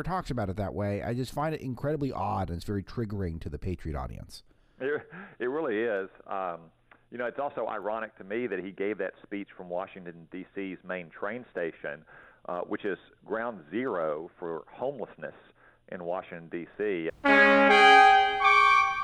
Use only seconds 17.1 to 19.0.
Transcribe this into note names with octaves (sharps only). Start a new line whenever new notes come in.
G#3 C#4
G#4 G5
G5 C#6 D6